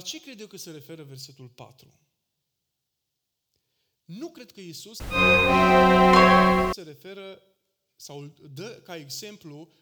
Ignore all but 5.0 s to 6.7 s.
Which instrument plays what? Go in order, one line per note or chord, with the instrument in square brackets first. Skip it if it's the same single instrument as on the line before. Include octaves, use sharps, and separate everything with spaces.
[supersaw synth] F#2 C5 [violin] D#6
[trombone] F#3 [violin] C4 [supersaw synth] C5 E5 G5
[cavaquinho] C#5 C6